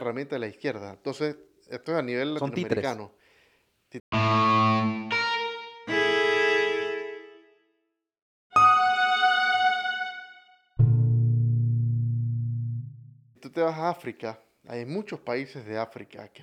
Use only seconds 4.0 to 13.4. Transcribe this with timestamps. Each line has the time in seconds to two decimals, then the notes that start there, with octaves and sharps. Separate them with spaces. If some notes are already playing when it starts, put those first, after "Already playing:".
4.14 A2
5.12 A#4
5.88 E4 G#4 A4
8.56 F#5 D#6
10.79 A#2 D3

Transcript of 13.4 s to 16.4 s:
tú te vas a África, hay muchos países de África que